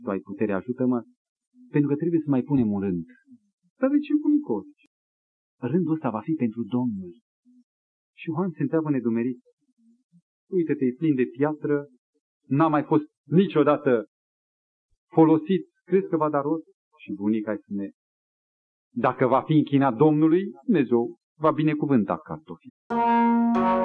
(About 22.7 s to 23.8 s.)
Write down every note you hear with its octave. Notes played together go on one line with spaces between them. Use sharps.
A#3
F#3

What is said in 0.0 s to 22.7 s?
tu ai putere, ajută-mă, pentru că trebuie să mai punem un rând. Dar de ce bunicos? Rândul ăsta va fi pentru Domnul. Și Juan se întreabă nedumerit. Uite-te, e plin de piatră, n-a mai fost niciodată folosit, crezi că va da rost? Și bunica îi spune, dacă va fi închinat Domnului, Dumnezeu va binecuvânta cartofii